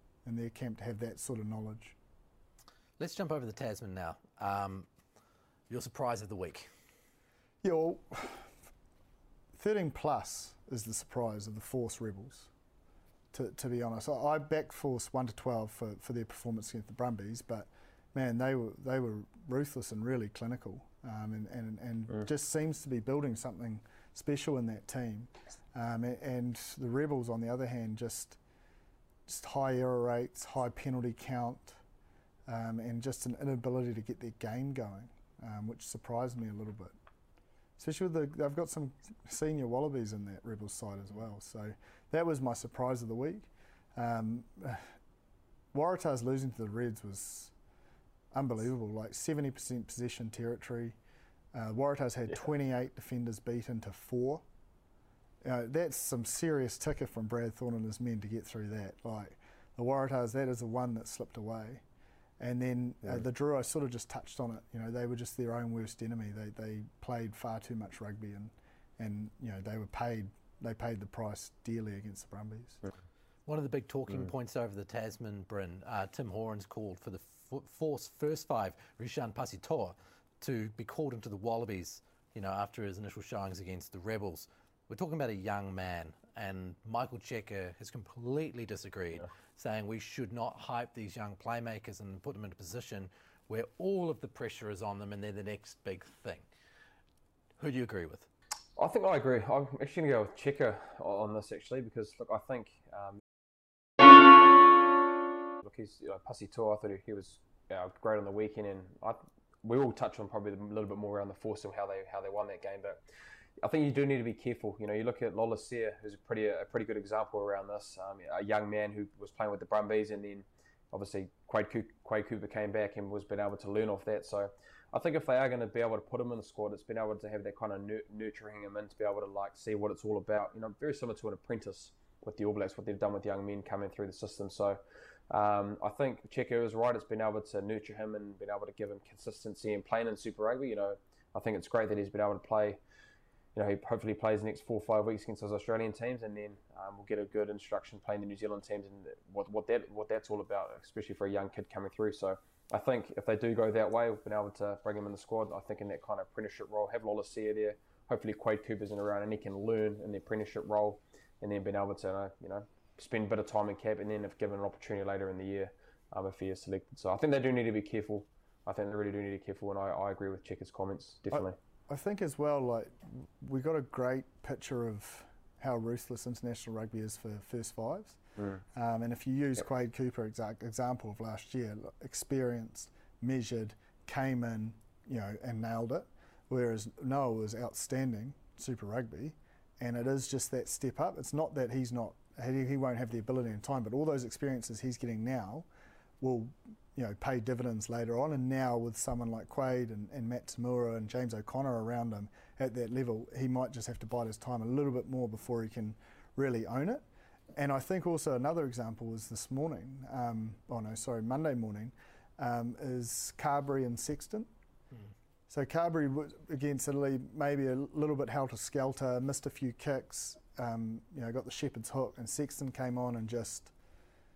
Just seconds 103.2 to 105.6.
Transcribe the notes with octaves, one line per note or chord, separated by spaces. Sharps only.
C#4 D4 F4 A4 C#5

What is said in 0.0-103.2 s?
in their camp to have that sort of knowledge. Let's jump over the Tasman now. Um, your surprise of the week? Yeah, well, 13 plus is the surprise of the Force Rebels, to, to be honest. I backed Force 1 to 12 for, for their performance against the Brumbies, but man, they were, they were ruthless and really clinical um, and, and, and mm. just seems to be building something special in that team. Um, and the Rebels, on the other hand, just, just high error rates, high penalty count, um, and just an inability to get their game going um, which surprised me a little bit. Especially with the, they've got some senior Wallabies in that Rebels side as well. So that was my surprise of the week. Um, Waratahs losing to the Reds was unbelievable, like 70% possession territory. Uh, Waratahs had yeah. 28 defenders beaten to four. Uh, that's some serious ticker from Brad Thorn and his men to get through that. Like the Waratahs, that is the one that slipped away. And then uh, yeah. uh, the Drua, I sort of just touched on it. You know, they were just their own worst enemy. They they played far too much rugby, and and you know they were paid they paid the price dearly against the Brumbies. One of the big talking mm. points over the Tasman, Bryn, uh, Tim Horan's called for the f- Force first five, Reesjan Pasitoa, to be called into the Wallabies. You know, after his initial showings against the Rebels. We're talking about a young man, and Michael Cheika has completely disagreed, yeah. saying we should not hype these young playmakers and put them in a position where all of the pressure is on them and they're the next big thing. Who do you agree with? I think I agree. I'm actually going to go with Cheika on this actually because look, I think um,